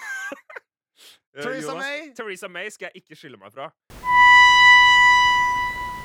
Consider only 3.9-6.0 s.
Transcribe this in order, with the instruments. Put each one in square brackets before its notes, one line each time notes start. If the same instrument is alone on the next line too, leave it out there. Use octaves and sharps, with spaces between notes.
[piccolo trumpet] B5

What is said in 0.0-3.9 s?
Eh, Theresa May. Theresa May skal jeg ikke skille meg fra.